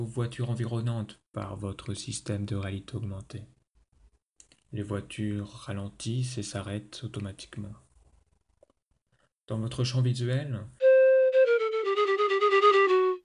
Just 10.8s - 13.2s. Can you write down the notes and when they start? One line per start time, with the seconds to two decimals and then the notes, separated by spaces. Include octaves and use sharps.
10.81 C5
11.32 C5
11.45 A#4
11.59 A4
11.71 A4
11.84 G4
11.96 G#4
12.06 G4
12.17 G#4
12.29 G4
12.40 G#4
12.50 G4
12.61 G#4
12.72 G4
12.88 F#4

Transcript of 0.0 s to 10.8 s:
voitures environnantes par votre système de réalité augmentée. Les voitures ralentissent et s'arrêtent automatiquement. Dans votre champ visuel